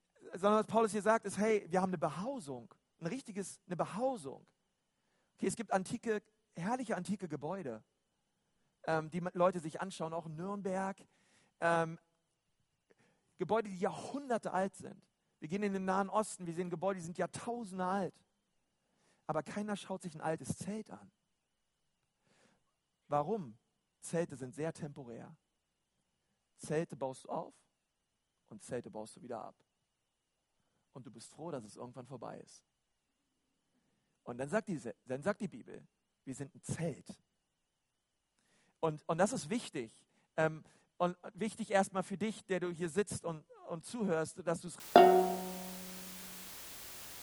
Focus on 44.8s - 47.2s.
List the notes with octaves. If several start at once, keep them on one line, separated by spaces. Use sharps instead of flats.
F#3 F5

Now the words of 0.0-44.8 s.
sondern was Paulus hier sagt, ist, hey, wir haben eine Behausung, ein richtiges, eine Behausung. Okay, es gibt antike, herrliche antike Gebäude, ähm, die Leute sich anschauen, auch in Nürnberg. Ähm, Gebäude, die Jahrhunderte alt sind. Wir gehen in den Nahen Osten, wir sehen Gebäude, die sind Jahrtausende alt. Aber keiner schaut sich ein altes Zelt an. Warum? Zelte sind sehr temporär. Zelte baust du auf und Zelte baust du wieder ab. Und du bist froh, dass es irgendwann vorbei ist. Und dann sagt die, dann sagt die Bibel, wir sind ein Zelt. Und, und das ist wichtig. Ähm, und wichtig erstmal für dich, der du hier sitzt und, und zuhörst, dass du es